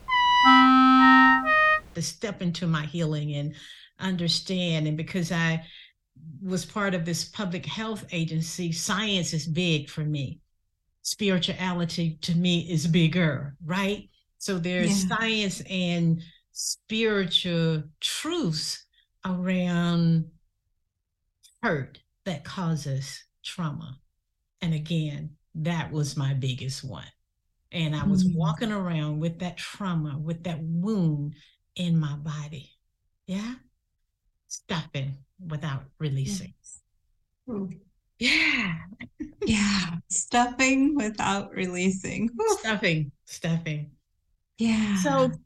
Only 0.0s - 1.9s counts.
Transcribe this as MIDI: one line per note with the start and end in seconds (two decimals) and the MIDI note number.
0.10 0.66 83
0.46 1.47 60
1.00 1.36 82
1.45 1.75 75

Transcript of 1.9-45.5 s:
to step into my healing and understand. And because I was part of this public health agency, science is big for me. Spirituality to me is bigger, right? So there's yeah. science and spiritual truths around hurt that causes trauma. And again, that was my biggest one. And I was mm-hmm. walking around with that trauma, with that wound in my body. Yeah. Stuffing without releasing. Yes. Yeah. yeah. Stuffing without releasing. Stuffing, stuffing. Yeah. So